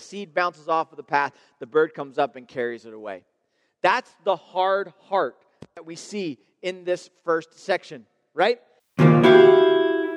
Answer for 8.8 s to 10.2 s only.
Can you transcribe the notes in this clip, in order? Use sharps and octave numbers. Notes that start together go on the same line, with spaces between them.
D#2 A#2 F3 A#3
E4 F#4 G4 F5